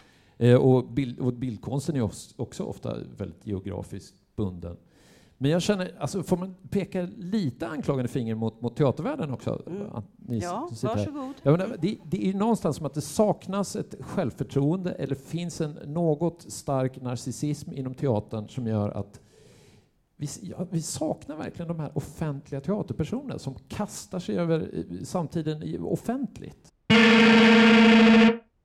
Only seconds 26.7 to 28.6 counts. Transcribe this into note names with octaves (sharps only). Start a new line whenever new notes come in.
A3 A#3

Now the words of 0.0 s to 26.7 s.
Eh, och, bild, och bildkonsten är också ofta väldigt geografiskt bunden. Men jag känner, alltså får man peka lite anklagande finger mot, mot teatervärlden också? Mm. Ni ja, varsågod. Menar, det, det är någonstans som att det saknas ett självförtroende eller finns en något stark narcissism inom teatern som gör att vi, ja, vi saknar verkligen de här offentliga teaterpersonerna som kastar sig över samtiden offentligt.